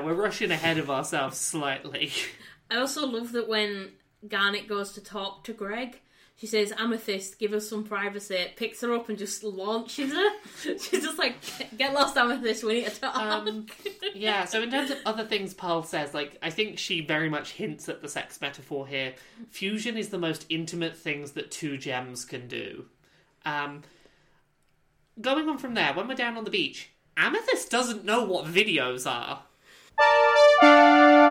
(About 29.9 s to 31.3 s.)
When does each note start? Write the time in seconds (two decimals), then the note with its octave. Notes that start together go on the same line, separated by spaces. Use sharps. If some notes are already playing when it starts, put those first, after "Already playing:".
29.98 A#4 D5 A5
30.35 D5
30.58 D4 D5 F5 F#5